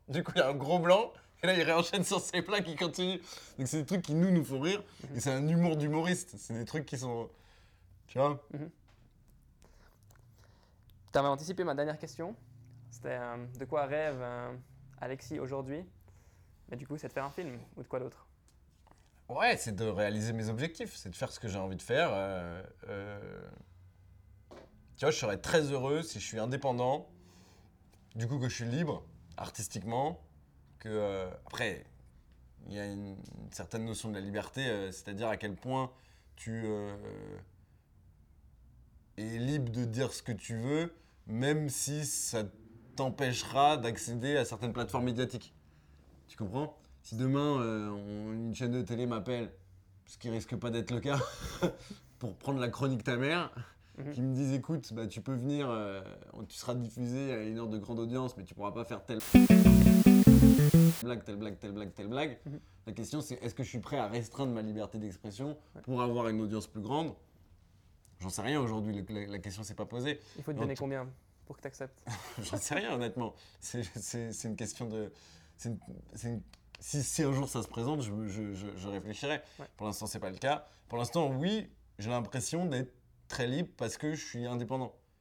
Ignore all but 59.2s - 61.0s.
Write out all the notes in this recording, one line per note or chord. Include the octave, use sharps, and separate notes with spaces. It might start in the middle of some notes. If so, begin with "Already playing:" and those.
G3 B3
F#3 A3
B1 A2 F#3 A3
F#3 A3
G3 B3
C2 C3 A3 C4
A3 C4
D3
E3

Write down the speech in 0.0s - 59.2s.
Du coup, il y a un gros blanc. Et là, il réenchaîne sur ses blagues, il continue. Donc, c'est des trucs qui nous, nous font rire. Et c'est un humour d'humoriste. C'est des trucs qui sont. Tu vois Tu avais anticipé ma dernière question. C'était euh, de quoi rêve euh, Alexis aujourd'hui? Mais du coup, c'est de faire un film ou de quoi d'autre? Ouais, c'est de réaliser mes objectifs, c'est de faire ce que j'ai envie de faire. euh. Tu vois, je serais très heureux si je suis indépendant, du coup que je suis libre artistiquement, euh, après il y a une, certaine notion de la liberté, euh, c'est-à-dire à quel point tu euh, es libre de dire ce que tu veux, même si ça t'empêchera d'accéder à certaines plateformes médiatiques. Tu comprends? Si demain une chaîne de télé m'appelle, ce qui risque pas d'être le cas, pour prendre la chronique ta mère, Mhm. qui me disent écoute, bah, tu peux venir, euh, tu seras diffusé à une heure de grande audience, mais tu pourras pas faire telle